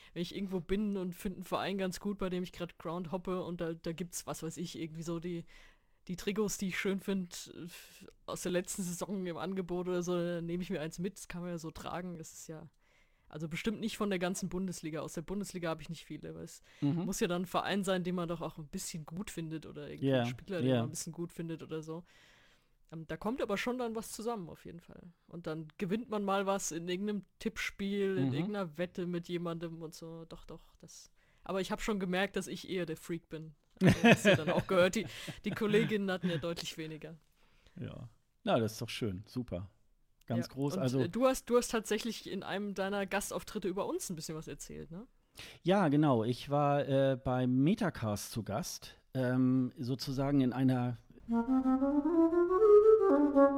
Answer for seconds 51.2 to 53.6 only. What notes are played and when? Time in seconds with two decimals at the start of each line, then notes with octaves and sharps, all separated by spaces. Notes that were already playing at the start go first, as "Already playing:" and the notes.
51.28 A#3
51.46 C4
51.62 C4
51.80 C#4
51.91 D4
52.03 D#4
52.09 F4
52.14 E4
52.31 F4
52.47 F#4
52.59 A4
52.65 G#4
52.82 A4
52.98 G4
53.09 C#4
53.16 D4
53.33 C#4